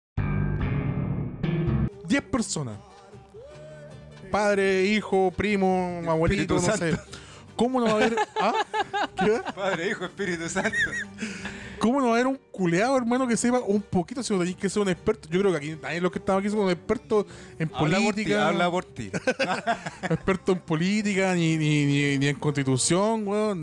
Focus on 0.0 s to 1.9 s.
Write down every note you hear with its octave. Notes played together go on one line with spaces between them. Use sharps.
G1 F#2
D1 B1 A#2 C#3
D#3 F3
C2 A2 D#3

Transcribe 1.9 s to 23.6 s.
10 personas? Padre, hijo, primo, abuelito, no sé. ¿Cómo no va a haber. ¿Ah? ¿Qué? Padre, Hijo, Espíritu Santo. ¿Cómo no va a haber un culeado, hermano, que sepa un poquito si no tenéis que ser un experto? Yo creo que aquí nadie los que estamos aquí son expertos en Habla por ti, política. habla por ti. experto en política, ni, ni, ni, ni en constitución, weón.